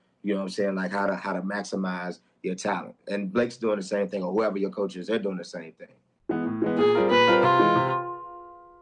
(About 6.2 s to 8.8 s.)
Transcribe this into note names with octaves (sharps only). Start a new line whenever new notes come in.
E3 G#3 B3
A2
E3 G#3 B3
A#2 G#4
G3 C4 F4 A#4
A#2 B4
G3 C4 F4 A#4
C3 F4
E3 G#3
C3